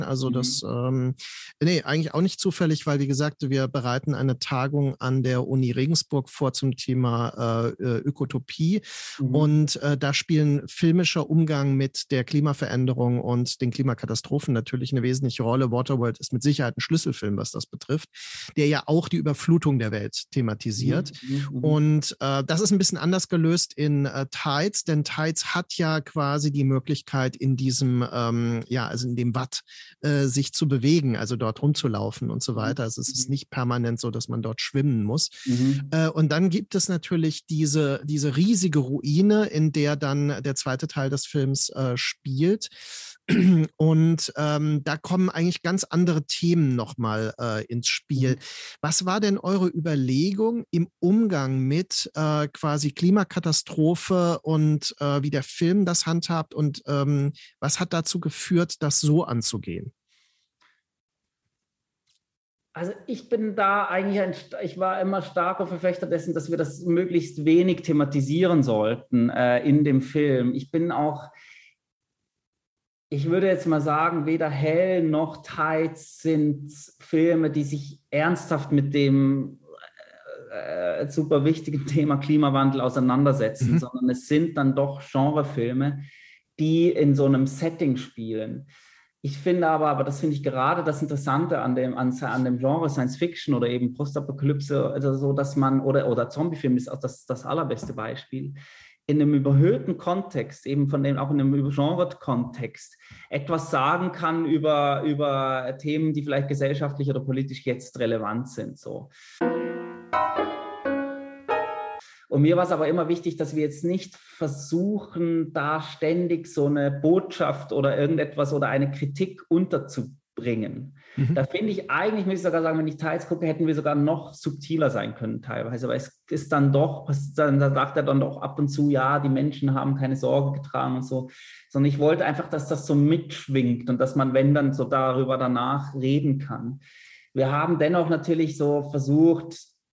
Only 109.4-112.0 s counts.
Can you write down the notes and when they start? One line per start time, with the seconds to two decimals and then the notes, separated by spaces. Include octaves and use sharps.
109.41 F3 A#3 B3
110.13 D#5 F#5 G5 B5 C6 E6
110.36 G#4 D5
110.85 C#4 F#6
111.49 A4 A#4 D#5 G#5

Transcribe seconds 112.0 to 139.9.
Und mir war es aber immer wichtig, dass wir jetzt nicht versuchen, da ständig so eine Botschaft oder irgendetwas oder eine Kritik unterzubringen bringen. Mhm. Da finde ich eigentlich, muss ich sogar sagen, wenn ich teils gucke, hätten wir sogar noch subtiler sein können teilweise, weil es ist dann doch, dann, da sagt er dann doch ab und zu, ja, die Menschen haben keine Sorge getragen und so, sondern ich wollte einfach, dass das so mitschwingt und dass man, wenn dann so darüber danach reden kann. Wir haben dennoch natürlich so versucht,